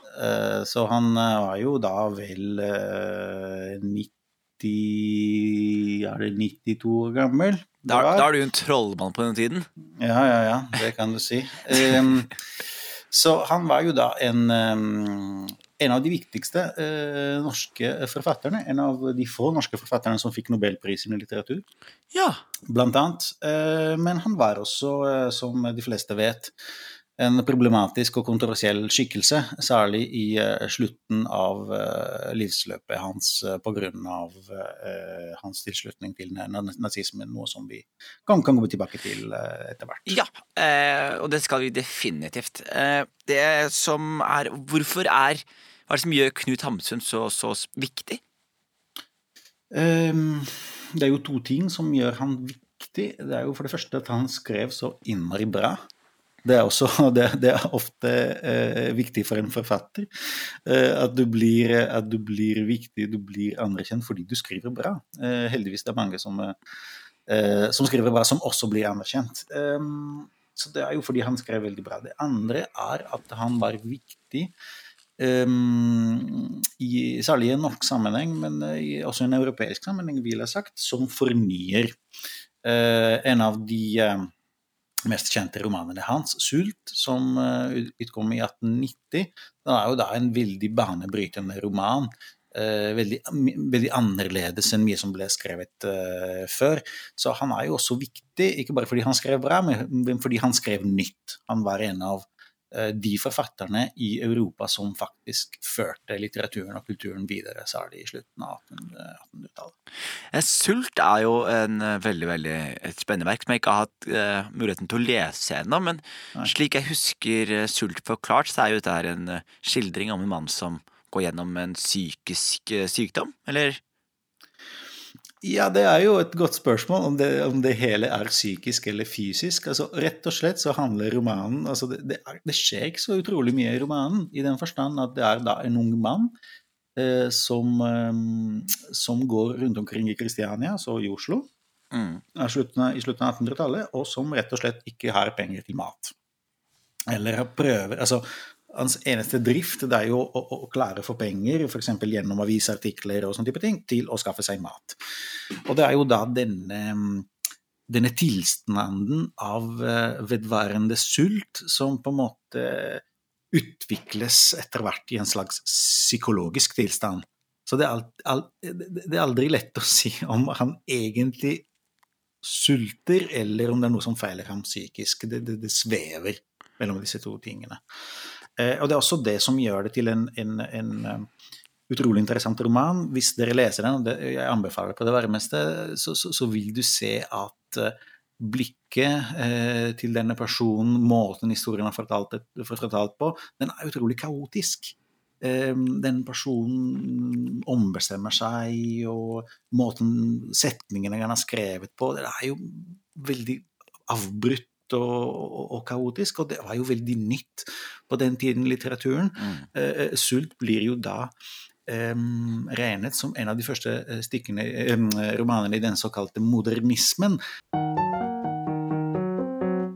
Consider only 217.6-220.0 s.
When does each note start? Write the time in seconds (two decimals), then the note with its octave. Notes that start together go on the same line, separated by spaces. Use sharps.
217.73 D#3 F#5
217.97 F#3 A5
218.13 F5
218.21 A#3 F#5
218.44 D#3 F#5
218.67 D#3
218.91 D#3
219.15 F#3
219.38 C4
219.61 F#3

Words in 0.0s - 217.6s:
Eh, så han eh, var jo da vel eh, 90 Er det 92 år gammel? Da, da er du jo en trollmann på den tiden. ja, ja, ja, det kan du si. Så han var jo da en, en av de viktigste eh, norske forfatterne. En av de få norske forfatterne som fikk nobelprisen i litteratur, Ja. blant annet. Eh, men han var også, eh, som de fleste vet, en problematisk og kontroversiell skikkelse, særlig i eh, slutten av eh, livsløpet hans uh, pga. Hans tilslutning til nazismen, noe som vi kan, kan gå tilbake til eh, etter hvert. Ja, eh, og det skal vi definitivt. Eh, det som er Hvorfor er Hva er det som gjør Knut Hamsun så, så viktig? Um, det er jo to ting som gjør han viktig. Det er jo for det første at han skrev så innmari bra. Det er, også, det, det er ofte eh, viktig for en forfatter. Eh, at, du blir, at du blir viktig, du blir anerkjent fordi du skriver bra. Eh, heldigvis det er mange som, som skriver bra, som også blir anerkjent. Ehm, så det er jo fordi han skrev veldig bra. Det andre er at han var viktig Um, i, særlig i en norsk sammenheng, men uh, i, også i en europeisk sammenheng, vil jeg sagt, som fornyer. Uh, en av de uh, mest kjente romanene hans, 'Sult', som uh, utkom i 1890, den er jo da en veldig banebrytende roman. Veldig, veldig annerledes enn mye som ble skrevet før. Så han er jo også viktig, ikke bare fordi han skrev bra, men fordi han skrev nytt. Han var en av de forfatterne i Europa som faktisk førte litteraturen og kulturen videre, særlig i slutten av 1800-tallet. Eh, Sult er jo en eh, veldig veldig et verk som jeg ikke har hatt uh, muligheten til å lese ennå. Men Nei. slik jeg husker eh, Sult forklart, så er jo dette en eh, skildring om en mann som går gjennom en psykisk eh, sykdom, eller? Ja, det er jo et godt spørsmål om det, om det hele er psykisk eller fysisk. Altså, rett og slett så handler romanen altså det, det, er, det skjer ikke så utrolig mye i romanen, i den forstand at det er da en ung mann eh, som, eh, som går rundt omkring i Kristiania, altså i Oslo, Mm. slutten av- i slutten av 1800-tallet, og som rett og slett ikke har penger til mat. Eller prøver altså Hans eneste drift det er jo å, å, å klare få penger, f.eks. gjennom avisartikler og sånne type ting, til å skaffe seg mat. Og det er jo da denne, denne tilstanden av eh, vedvarende sult som på en måte utvikles etter hvert i en slags psykologisk tilstand. Så det er, alt, alt, det er aldri lett å si om han egentlig sulter, eller om det er noe som feiler ham psykisk. Det, det, det svever mellom disse to tingene. Eh, og det er også det som gjør det til en, en, en um, utrolig interessant roman. Hvis dere leser den, og jeg anbefaler det på det varmeste, så, så, så vil du se at eh, blikket eh, til denne personen, måten historien er fortalt, fortalt på, den er utrolig kaotisk. den personen ombestemmer seg, og måten setningene han har skrevet på Det er jo veldig avbrutt og, og, og, kaotisk, og det var jo veldig nytt på den tiden i litteraturen. Mm. Uh, Sult blir jo da um, regnet som en av de første stykkene, um, romanene i den såkalte modernismen,